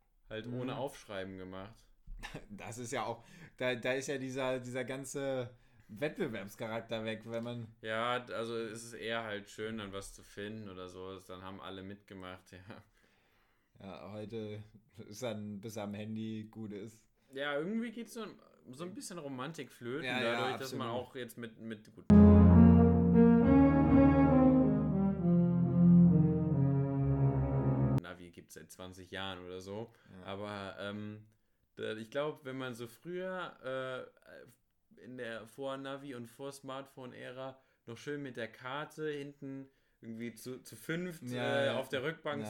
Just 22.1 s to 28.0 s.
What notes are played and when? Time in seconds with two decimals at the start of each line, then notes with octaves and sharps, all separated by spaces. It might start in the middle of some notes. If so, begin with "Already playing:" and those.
Already playing: F2 C#3 G#3
22.55 A#3
23.14 A#3
23.43 D#2 C#3 C#4
23.88 C#4
24.32 C4
24.61 G#3
24.91 G3
25.20 F2 C3 F3
25.65 F3
26.09 D#3
26.53 C#3
26.98 C#2 C3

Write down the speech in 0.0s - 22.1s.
halt Mhm. ohne Aufschreiben gemacht. Das ist ja auch, da, da ist ja dieser, dieser ganze Wettbewerbscharakter weg, wenn man. Ja, also es ist eher halt schön, dann was zu finden oder so. Dann haben alle mitgemacht, ja. Ja, heute ist dann bis am Handy gut ist. Ja, irgendwie geht so, so ein bisschen Romantik flöten, Ja, ja, dadurch, dass man auch jetzt mit, mit gut,